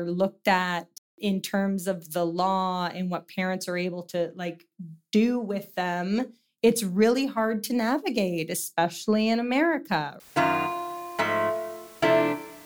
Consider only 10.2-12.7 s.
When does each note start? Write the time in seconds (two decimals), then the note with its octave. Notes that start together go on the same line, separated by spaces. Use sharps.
10.36 F#2 D#3 F#3 F4
11.19 G#2 F3 A3
12.02 C3 F3 A3 D4 E4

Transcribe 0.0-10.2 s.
looked at in terms of the law and what parents are able to like do with them, it's really hard to navigate, especially in America,